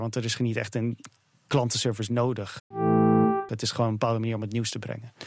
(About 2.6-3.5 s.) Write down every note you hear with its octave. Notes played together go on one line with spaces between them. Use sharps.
A2 E3 A3 G4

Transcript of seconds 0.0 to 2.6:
Want er is niet echt een klantenservice nodig.